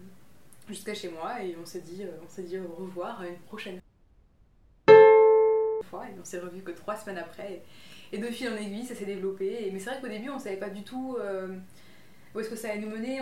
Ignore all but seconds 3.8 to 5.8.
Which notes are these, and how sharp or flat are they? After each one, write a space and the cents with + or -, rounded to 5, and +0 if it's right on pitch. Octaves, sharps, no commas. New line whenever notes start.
A4 +0 C5 +35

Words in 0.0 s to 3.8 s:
Jusqu'à chez moi et on s'est dit euh, on s'est dit au revoir une prochaine